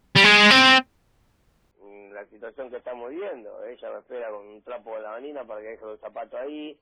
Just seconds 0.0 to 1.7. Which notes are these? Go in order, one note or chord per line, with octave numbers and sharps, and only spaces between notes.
G3
G#3
C4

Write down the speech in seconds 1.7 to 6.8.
la situación que estamos viviendo. Ella me espera con un trapo de la vanina para que deje los zapatos ahí.